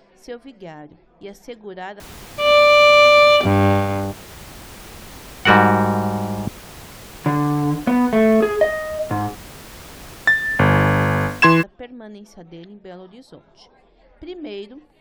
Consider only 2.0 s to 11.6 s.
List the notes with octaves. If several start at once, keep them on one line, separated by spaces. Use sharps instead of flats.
D5
G2
G#2 G3 F#4 A#4 F#5
D3
B3
A3
G#4
D#5
G#2
A6
G1
E3 C6 G#6 E7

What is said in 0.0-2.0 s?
seu vigário e assegurar